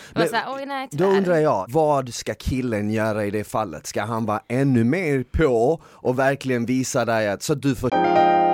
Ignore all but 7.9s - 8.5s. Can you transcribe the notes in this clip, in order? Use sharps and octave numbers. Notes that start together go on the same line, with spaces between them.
F3 G#3 C4 D#4 G5
F5
D#5 G5